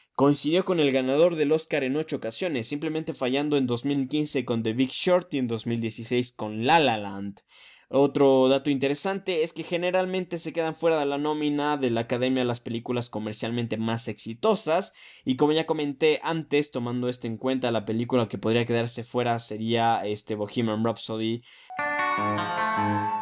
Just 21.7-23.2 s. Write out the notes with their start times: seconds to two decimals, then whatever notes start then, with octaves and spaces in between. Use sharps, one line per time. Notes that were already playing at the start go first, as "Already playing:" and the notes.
Already playing: F#5
21.79 D4
21.99 F#4
22.10 B5
22.18 G#2 A5
22.38 F3
22.58 A3
22.77 G#2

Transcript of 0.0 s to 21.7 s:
Coincidió con el ganador del Oscar en ocho ocasiones, simplemente fallando en 2015 con The Big Short y en 2016 con La La Land. Otro dato interesante es que generalmente se quedan fuera de la nómina de la Academia las películas comercialmente más exitosas y como ya comenté antes, tomando esto en cuenta, la película que podría quedarse fuera sería este Bohemian Rhapsody